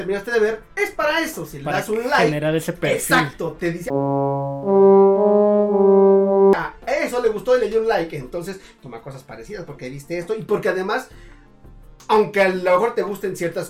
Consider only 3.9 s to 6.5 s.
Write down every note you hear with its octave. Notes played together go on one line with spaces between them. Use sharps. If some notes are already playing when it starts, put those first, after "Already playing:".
Already playing: C#3
G3
G#3
G3
G3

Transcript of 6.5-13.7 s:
ah, eso le gustó y le dio un like. Entonces, toma cosas parecidas porque viste esto y porque además, aunque a lo mejor te gusten ciertas